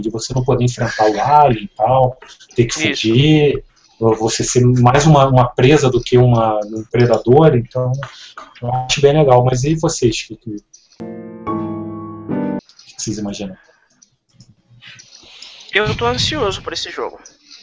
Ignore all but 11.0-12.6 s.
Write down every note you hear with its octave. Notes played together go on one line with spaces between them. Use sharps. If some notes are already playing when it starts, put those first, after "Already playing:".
Already playing: A2 F3 A#3 D#4
G#2 E3 A3 C#6
D#3 G3 B3 D4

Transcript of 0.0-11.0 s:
De você não poder enfrentar o alien e tal, ter que Isso. fugir, você ser mais uma, uma presa do que uma, um predador. Então, eu acho bem legal. Mas e vocês? O que, que